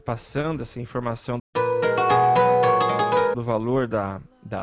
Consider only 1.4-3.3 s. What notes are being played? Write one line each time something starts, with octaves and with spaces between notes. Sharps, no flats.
A#2 B4
G#3 A#4
F#4
B2 G#4
F#3 B4
A#2 C#5
G#4
G#3
G#4
A#4 B4